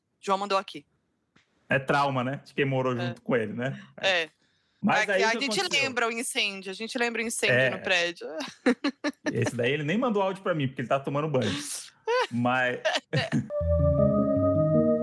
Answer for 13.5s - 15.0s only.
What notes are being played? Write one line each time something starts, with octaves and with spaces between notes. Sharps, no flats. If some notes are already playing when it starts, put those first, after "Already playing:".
Already playing: D5
E2
C#3
G#3 D#5
C#4
G2
D#3
A#3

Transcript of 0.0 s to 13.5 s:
João mandou aqui. É trauma, né? De quem morou junto com ele, né? É. Mas É aí a gente aconteceu? lembra o incêndio. A gente lembra o incêndio É. no prédio. Esse daí ele nem mandou áudio pra mim, porque ele tá tomando banho. Mas.